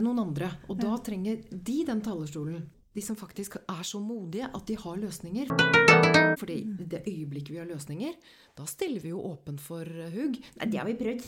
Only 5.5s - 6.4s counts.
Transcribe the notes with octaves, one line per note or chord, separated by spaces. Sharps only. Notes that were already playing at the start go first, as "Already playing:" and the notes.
Already playing: C3 E3 A3 C#4
B4
A#4
E3 G3 B3 A4
E4
D#4